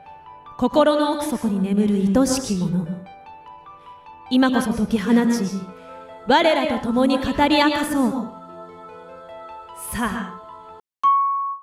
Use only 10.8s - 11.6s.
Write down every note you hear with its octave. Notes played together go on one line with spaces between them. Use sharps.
C#6